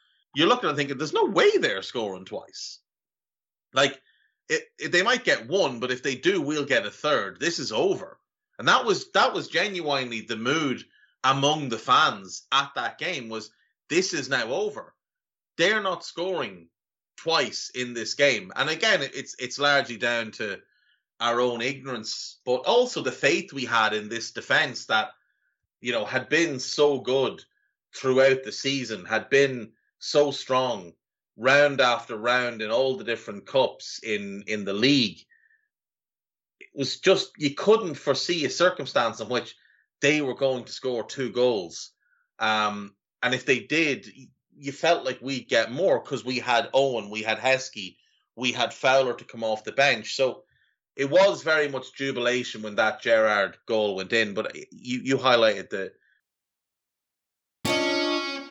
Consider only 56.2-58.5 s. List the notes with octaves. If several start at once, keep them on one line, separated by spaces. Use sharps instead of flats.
C#4 D4 F4 D#5